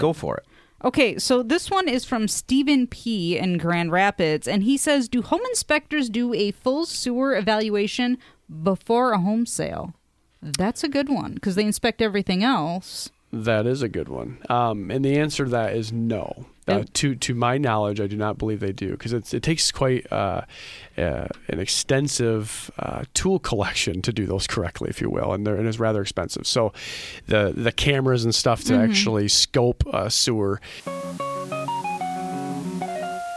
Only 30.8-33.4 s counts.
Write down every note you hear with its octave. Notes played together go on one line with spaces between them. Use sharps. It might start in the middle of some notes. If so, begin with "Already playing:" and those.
F2 C#5
F2
C#3 C#5
F#3
C#3 D#5
F#3 A#5
F2 G#5
F2 F#5
F#3
C#3
F2
F#3
F#3 F#5
F5
F2 D#5
F5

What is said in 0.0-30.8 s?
Go for it. Okay, so this one is from Stephen P. in Grand Rapids, and he says Do home inspectors do a full sewer evaluation before a home sale? That's a good one because they inspect everything else. That is a good one. Um, and the answer to that is no. Uh, to to my knowledge, I do not believe they do because it takes quite uh, uh, an extensive uh, tool collection to do those correctly, if you will, and, they're, and it's rather expensive. So the the cameras and stuff to actually scope a sewer